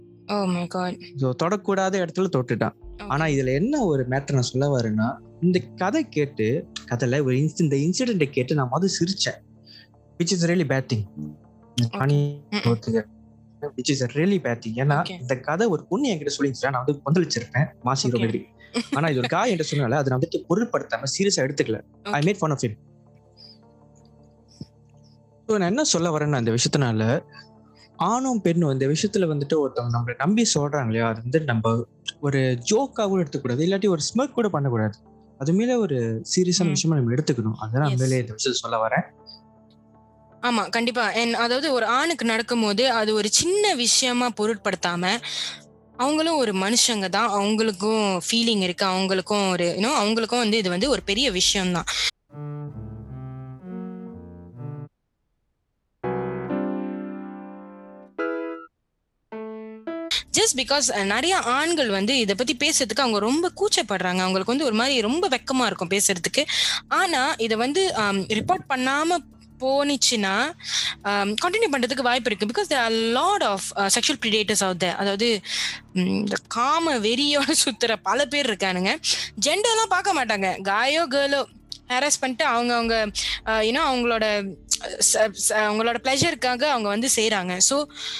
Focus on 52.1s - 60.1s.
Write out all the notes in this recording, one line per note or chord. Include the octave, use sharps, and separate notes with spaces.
D3
C#2 A2
C3
F#3 A#3
F2
B2 D3
C2 F#3 F#4 B4 G#5
G3 C4 D4 F4
E4 G#4 B4 E6 F6
A3
E4